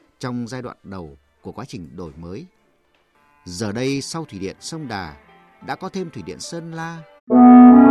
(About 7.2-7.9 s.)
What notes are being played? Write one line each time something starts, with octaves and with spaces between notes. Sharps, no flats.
B2 A3 B3
C#4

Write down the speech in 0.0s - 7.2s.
trong giai đoạn đầu của quá trình đổi mới. Giờ đây sau thủy điện sông Đà đã có thêm thủy điện Sơn La,